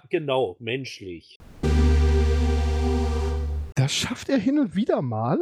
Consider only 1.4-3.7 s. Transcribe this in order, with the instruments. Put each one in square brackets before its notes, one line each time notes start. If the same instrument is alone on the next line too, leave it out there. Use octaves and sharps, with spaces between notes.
[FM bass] D2 [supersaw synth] A#3 B3 G4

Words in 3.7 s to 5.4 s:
Das schafft er hin und wieder mal.